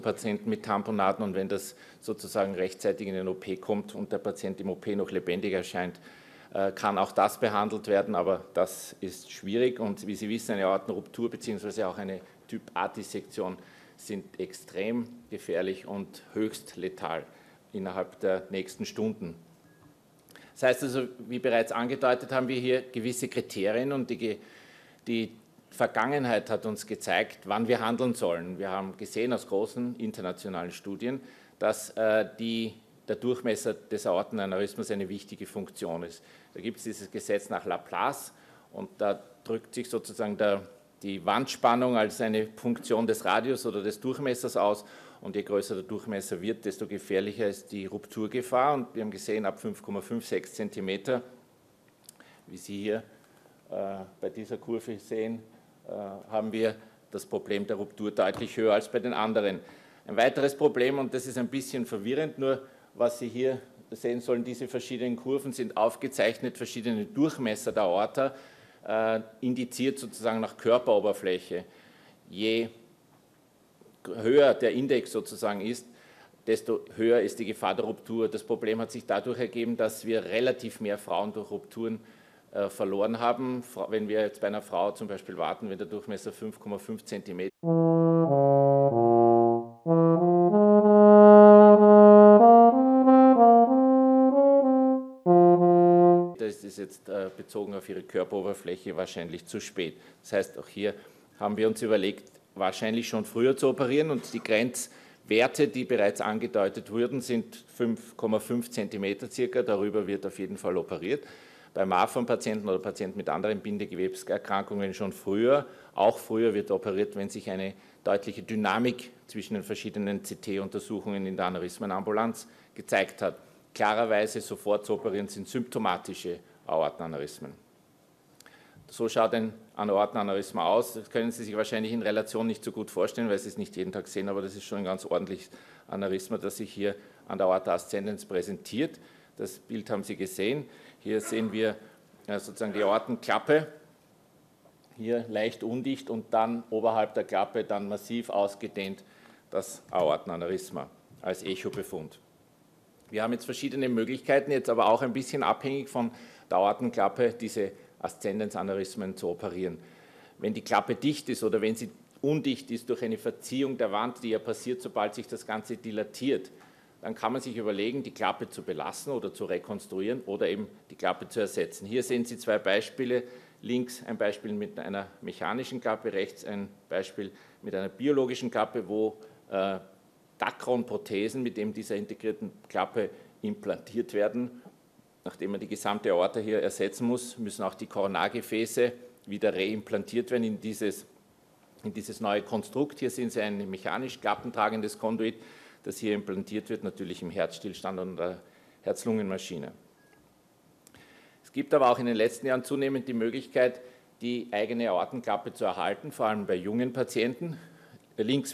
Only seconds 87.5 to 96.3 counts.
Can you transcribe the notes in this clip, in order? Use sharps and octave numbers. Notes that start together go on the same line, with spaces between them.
E3
C#3
A#2
E3
F3
G#3
G#3
G#3
A#3
C4
C4
A#3
C4
C#4
C4
F3
F3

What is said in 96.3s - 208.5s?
ist, ist jetzt äh, bezogen auf ihre Körperoberfläche wahrscheinlich zu spät. Das heißt, auch hier haben wir uns überlegt, wahrscheinlich schon früher zu operieren und die Grenzwerte, die bereits angedeutet wurden, sind 5,5 cm circa. Darüber wird auf jeden Fall operiert. Bei Marfan-Patienten oder Patienten mit anderen Bindegewebserkrankungen schon früher. Auch früher wird operiert, wenn sich eine deutliche Dynamik zwischen den verschiedenen CT-Untersuchungen in der Aneurysmenambulanz gezeigt hat. Klarerweise sofort zu operieren sind symptomatische Aortenaneurysmen. So schaut ein Aortenaneurysma aus. Das können Sie sich wahrscheinlich in Relation nicht so gut vorstellen, weil Sie es nicht jeden Tag sehen, aber das ist schon ein ganz ordentliches Aneurysma, das sich hier an der Aorta ascendens präsentiert. Das Bild haben Sie gesehen. Hier sehen wir sozusagen die Aortenklappe hier leicht undicht und dann oberhalb der Klappe dann massiv ausgedehnt das Aortenaneurysma als Echobefund. Wir haben jetzt verschiedene Möglichkeiten, jetzt aber auch ein bisschen abhängig von der Aortenklappe, diese Aszendenzaneurysmen zu operieren. Wenn die Klappe dicht ist oder wenn sie undicht ist durch eine Verziehung der Wand, die ja passiert, sobald sich das Ganze dilatiert, dann kann man sich überlegen, die Klappe zu belassen oder zu rekonstruieren oder eben die Klappe zu ersetzen. Hier sehen Sie zwei Beispiele links ein Beispiel mit einer mechanischen Klappe, rechts ein Beispiel mit einer biologischen Klappe, wo äh, Dacron-Prothesen mit dem dieser integrierten Klappe implantiert werden. Nachdem man die gesamte Aorta hier ersetzen muss, müssen auch die Koronargefäße wieder reimplantiert werden in dieses, in dieses neue Konstrukt. Hier sehen Sie ein mechanisch klappentragendes Konduit, das hier implantiert wird, natürlich im Herzstillstand und der Herz-Lungen-Maschine. Es gibt aber auch in den letzten Jahren zunehmend die Möglichkeit, die eigene Aortenklappe zu erhalten, vor allem bei jungen Patienten. Links